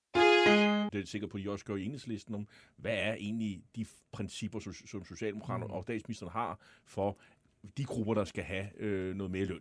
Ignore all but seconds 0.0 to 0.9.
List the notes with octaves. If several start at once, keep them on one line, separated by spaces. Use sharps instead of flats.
F4 G#4
G#3